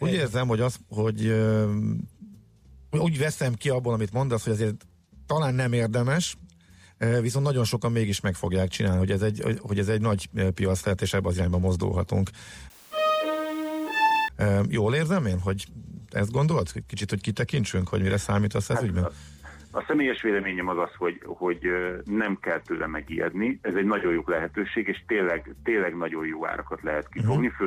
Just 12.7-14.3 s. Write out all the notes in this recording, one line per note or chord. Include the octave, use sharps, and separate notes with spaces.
D#5
D#4
A5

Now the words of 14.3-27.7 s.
Jól érzem én, hogy ezt gondolod? Kicsit, hogy kitekintsünk, hogy mire számítasz ez ügyben? A személyes véleményem az az, hogy, hogy nem kell tőle megijedni. Ez egy nagyon jó lehetőség, és tényleg, tényleg nagyon jó árakat lehet kifogni, uh-huh.